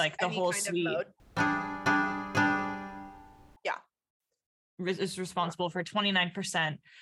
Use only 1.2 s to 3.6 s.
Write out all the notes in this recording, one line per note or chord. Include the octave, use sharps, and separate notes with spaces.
G3 D4 G#4
G3 D4 G#4
G3 D4 G#4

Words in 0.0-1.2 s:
like the whole suite. mode.